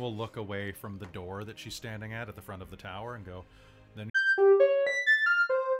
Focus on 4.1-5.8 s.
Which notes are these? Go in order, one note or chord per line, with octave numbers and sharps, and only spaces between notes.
G6
G4
C#5
B6
A6
F6
C5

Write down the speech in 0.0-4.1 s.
will look away from the door that she's standing at at the front of the tower and go, Then